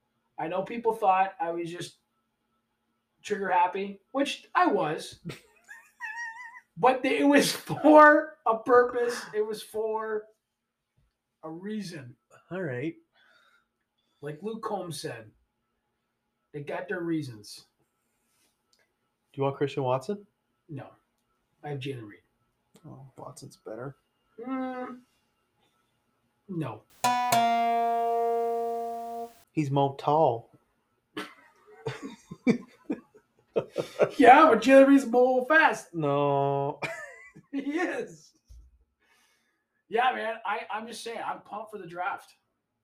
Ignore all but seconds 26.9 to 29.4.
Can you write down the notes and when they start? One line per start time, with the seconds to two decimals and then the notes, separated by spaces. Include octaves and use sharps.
27.04 B3
27.32 A#3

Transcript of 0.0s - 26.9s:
I know people thought I was just trigger happy, which I was, but it was for a purpose. It was for a reason. All right. Like Luke Combs said, they got their reasons. Do you want Christian Watson? No, I have Jalen Reed. Oh, Watson's better. Mm, no.